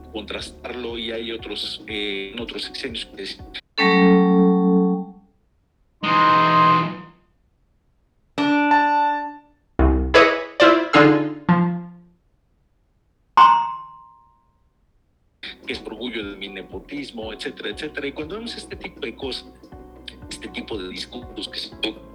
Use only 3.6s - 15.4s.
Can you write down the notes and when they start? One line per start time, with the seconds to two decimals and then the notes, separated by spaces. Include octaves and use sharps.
3.78 F#3 G3 A3 C#4 A4
6.03 E3 G#3 D#4 C6
8.38 D4
8.71 A5
9.79 C2
10.14 E4 G#4 B4 C#5 D#5 D6
10.60 E4 F4 C5 D5
10.93 D3 D#4 F4 G#4 E6
11.49 F3
13.37 A#5 C6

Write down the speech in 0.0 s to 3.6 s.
contrastarlo y hay otros eh, en otros sexenios que es,